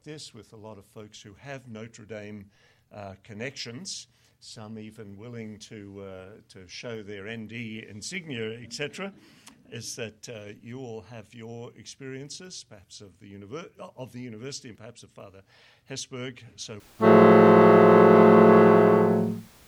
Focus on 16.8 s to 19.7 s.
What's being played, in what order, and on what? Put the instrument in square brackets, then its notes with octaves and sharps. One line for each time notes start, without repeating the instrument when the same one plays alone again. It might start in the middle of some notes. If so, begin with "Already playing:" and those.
[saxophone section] A2 F3 F#3 G#3 A3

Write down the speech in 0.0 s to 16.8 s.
this with a lot of folks who have Notre Dame uh, connections, some even willing to, uh, to show their ND insignia, etc., is that uh, you all have your experiences, perhaps of the, univer- of the university and perhaps of Father Hesburgh, so